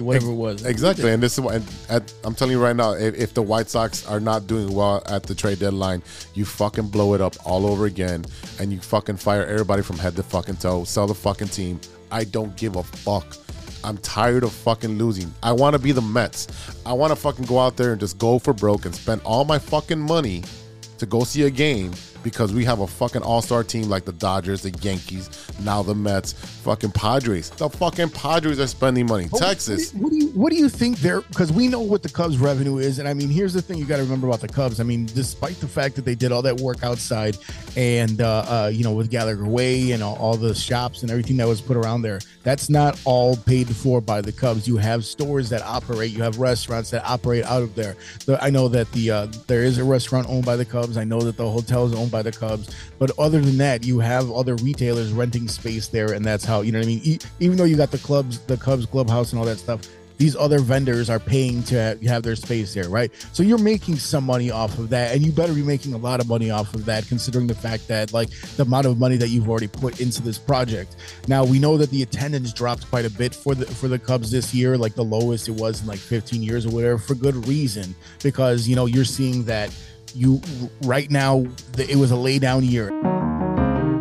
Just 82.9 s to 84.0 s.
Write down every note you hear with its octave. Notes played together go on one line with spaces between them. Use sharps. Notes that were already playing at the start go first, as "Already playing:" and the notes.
Already playing: D#4
D#3 F#3
D#2
D#3 F#3
C#2 C4
C3 D#3 D#4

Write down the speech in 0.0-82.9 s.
Whatever it was. Exactly, and this is what and at, I'm telling you right now. If, if the White Sox are not doing well at the trade deadline, you fucking blow it up all over again, and you fucking fire everybody from head to fucking toe. Sell the fucking team. I don't give a fuck. I'm tired of fucking losing. I want to be the Mets. I want to fucking go out there and just go for broke and spend all my fucking money to go see a game because we have a fucking all-star team like the Dodgers, the Yankees, now the Mets, fucking Padres. The fucking Padres are spending money. What- Texas. What do you what do you think they're because we know what the Cubs revenue is, and I mean here's the thing you got to remember about the Cubs. I mean, despite the fact that they did all that work outside, and uh, uh, you know with Gallagher Way and all, all the shops and everything that was put around there, that's not all paid for by the Cubs. You have stores that operate, you have restaurants that operate out of there. The, I know that the uh, there is a restaurant owned by the Cubs. I know that the hotel is owned by the Cubs, but other than that, you have other retailers renting space there, and that's how you know what I mean. Even though you got the clubs, the Cubs clubhouse, and all that stuff, these other vendors are paying to have their space there, right? So you're making some money off of that, and you better be making a lot of money off of that, considering the fact that like the amount of money that you've already put into this project. Now we know that the attendance dropped quite a bit for the for the Cubs this year, like the lowest it was in like 15 years or whatever, for good reason, because you know you're seeing that you right now the, it was a lay down year.